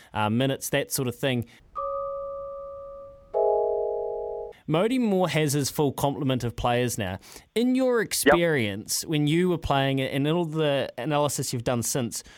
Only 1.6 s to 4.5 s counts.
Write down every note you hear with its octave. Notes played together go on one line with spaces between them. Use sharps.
C#5 D6 D#6
G#4 A#4 C5 D#5 E5 G#5